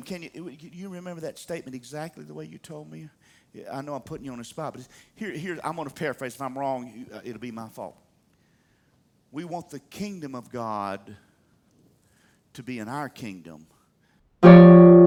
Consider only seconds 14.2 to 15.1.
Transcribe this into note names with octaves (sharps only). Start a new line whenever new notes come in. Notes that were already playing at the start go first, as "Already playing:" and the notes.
F3 F4 G4 C#5 D5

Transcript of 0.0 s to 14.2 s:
Can you, you remember that statement exactly the way you told me? I know I'm putting you on the spot, but here, here I'm going to paraphrase. If I'm wrong, uh, it'll be my fault. We want the kingdom of God to be in our kingdom